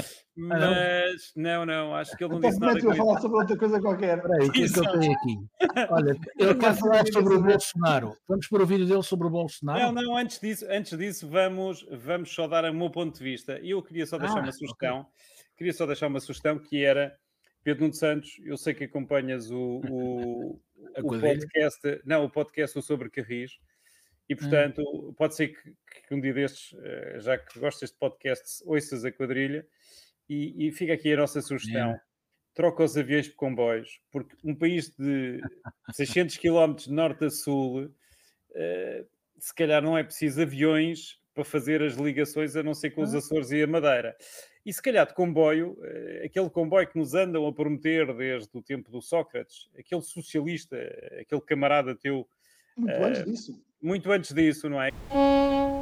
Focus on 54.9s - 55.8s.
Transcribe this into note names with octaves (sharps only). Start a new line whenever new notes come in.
C#4